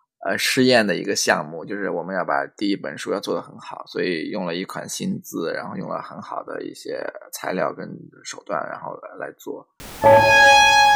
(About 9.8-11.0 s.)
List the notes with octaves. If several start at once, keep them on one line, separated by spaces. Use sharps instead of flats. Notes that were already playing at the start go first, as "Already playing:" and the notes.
C#5 G#5 A5